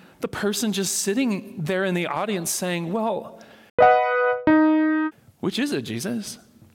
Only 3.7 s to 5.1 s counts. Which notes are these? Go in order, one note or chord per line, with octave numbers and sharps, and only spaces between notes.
B4 D#5 F#5
D#4